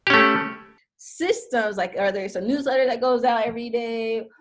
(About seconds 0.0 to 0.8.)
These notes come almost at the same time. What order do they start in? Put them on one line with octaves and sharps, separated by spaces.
G4 C#4 A3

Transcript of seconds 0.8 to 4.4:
systems like whether it's a newsletter that goes out every day